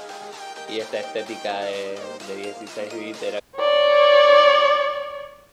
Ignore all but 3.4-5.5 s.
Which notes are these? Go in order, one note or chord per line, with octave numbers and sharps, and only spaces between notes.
C#5 D5